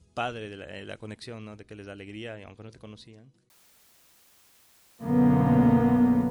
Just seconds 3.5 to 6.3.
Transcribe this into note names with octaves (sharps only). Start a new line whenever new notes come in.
B1 F#2 D3 A#3 B3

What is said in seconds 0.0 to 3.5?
padre de la, conexión, ¿no? De que les da alegría, y aunque no te conocían.